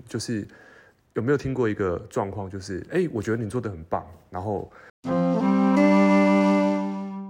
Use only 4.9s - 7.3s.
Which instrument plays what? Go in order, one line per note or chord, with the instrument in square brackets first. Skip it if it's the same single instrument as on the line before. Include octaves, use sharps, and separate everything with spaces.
[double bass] F3 [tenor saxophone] C4
[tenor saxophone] A3
[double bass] G3 [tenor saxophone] C4
[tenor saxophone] D4